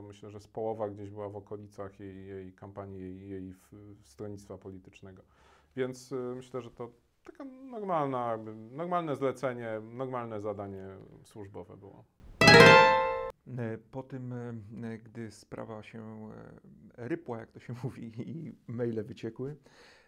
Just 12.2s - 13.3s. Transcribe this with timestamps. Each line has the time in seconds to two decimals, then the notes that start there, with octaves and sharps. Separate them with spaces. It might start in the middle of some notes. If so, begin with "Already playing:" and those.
12.41 E5
12.47 G#5
12.54 A#4
12.60 C5
12.66 A5